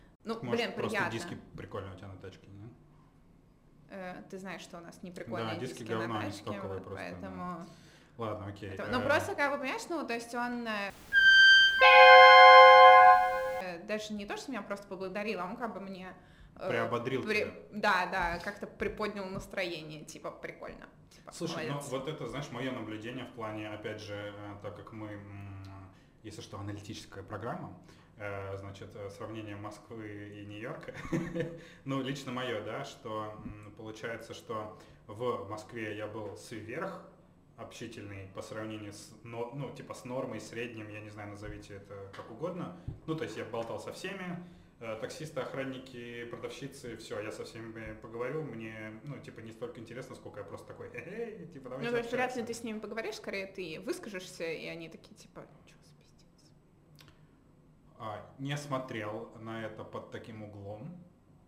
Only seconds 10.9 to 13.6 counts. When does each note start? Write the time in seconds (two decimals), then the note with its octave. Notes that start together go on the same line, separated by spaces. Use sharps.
11.15 G6
11.81 C5 F#5 G#5 C6